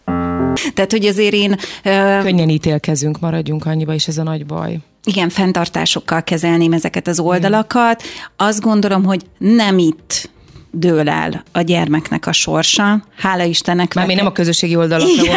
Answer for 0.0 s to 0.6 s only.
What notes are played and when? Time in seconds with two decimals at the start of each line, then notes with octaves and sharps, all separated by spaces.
0.08 F2
0.39 C3